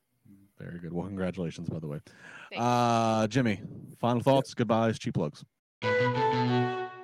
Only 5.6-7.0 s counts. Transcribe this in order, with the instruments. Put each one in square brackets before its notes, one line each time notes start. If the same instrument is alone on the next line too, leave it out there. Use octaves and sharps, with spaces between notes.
[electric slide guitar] A2 [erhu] B4
[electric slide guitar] B2
[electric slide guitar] C3 [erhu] A4
[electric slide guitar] B2
[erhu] F#4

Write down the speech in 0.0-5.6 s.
Very good. Well, congratulations, by the way. Thank. Uh, Jimmy, final thoughts, goodbyes, cheap plugs.